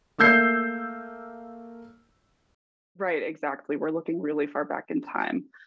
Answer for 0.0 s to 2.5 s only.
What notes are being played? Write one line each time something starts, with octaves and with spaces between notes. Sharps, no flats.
A3 A#3 E6 G6 C7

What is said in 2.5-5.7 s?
Right, exactly. We're looking really far back in time.